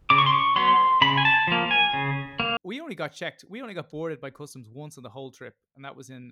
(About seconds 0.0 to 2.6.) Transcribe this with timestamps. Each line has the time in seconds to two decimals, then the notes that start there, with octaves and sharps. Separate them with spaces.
0.10 C#3 D6
0.18 C#6
0.26 C6
0.33 C#6
0.56 F#3 B3 C6
1.02 C#3 B5
1.17 G#5
1.25 A5
1.47 F3 A#3
1.71 G#5
1.93 C#3
2.40 A#3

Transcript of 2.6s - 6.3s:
We only got checked. We only got boarded by customs once on the whole trip, and that was in.